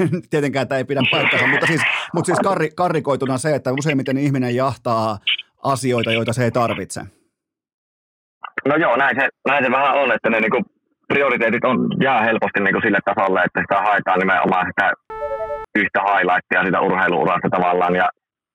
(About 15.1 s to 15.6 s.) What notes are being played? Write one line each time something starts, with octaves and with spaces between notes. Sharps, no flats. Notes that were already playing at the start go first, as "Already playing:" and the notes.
Already playing: A4
D5
C#5
E5
D5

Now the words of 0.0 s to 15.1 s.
tietenkään tämä ei pidä paikkansa, mutta siis, mutta siis karri, karrikoituna se, että useimmiten ihminen jahtaa asioita, joita se ei tarvitse. No joo, näin se, näin se vähän on, että ne niinku prioriteetit on, jää helposti niin kuin sille tasolle, että sitä haetaan nimenomaan sitä